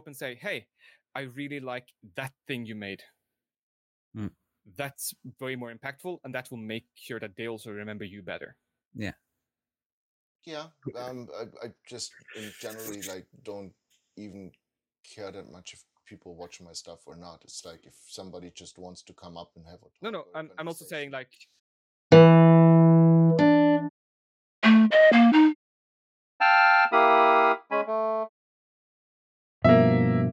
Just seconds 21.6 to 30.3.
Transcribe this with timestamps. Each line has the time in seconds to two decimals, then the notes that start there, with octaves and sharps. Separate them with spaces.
22.12 E3
23.39 D4
24.64 A3
24.92 D#5
25.13 A#3
25.33 D#4
26.41 F5 G5 A5 E6 F6
26.92 A#3 E4 G4 F5 B5 D#6
27.71 G#3 C#4 G#5 B5
27.87 A3
29.64 G2 B2 F3 A#3 E5